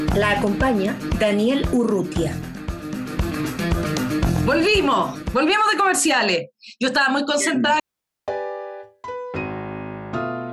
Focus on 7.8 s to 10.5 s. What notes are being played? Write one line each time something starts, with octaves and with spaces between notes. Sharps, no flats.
G4 B4 D5 G#5
B4 B5
G#1 C4 F#4 D#7
B2 A3 F4 E5 D#6 F6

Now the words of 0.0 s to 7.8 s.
La acompaña Daniel Urrutia. Volvimos, volvimos de comerciales. Yo estaba muy concentrada